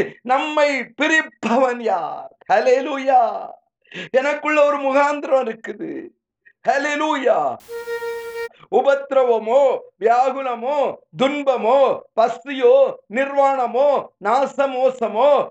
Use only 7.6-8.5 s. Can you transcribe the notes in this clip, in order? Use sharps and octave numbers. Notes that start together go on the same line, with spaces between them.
A#4
A#4
A#4
A#4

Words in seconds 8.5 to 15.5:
உபத்திரவமோ வியாகுலமோ துன்பமோ பசியோ நிர்வாணமோ நாசமோசமோ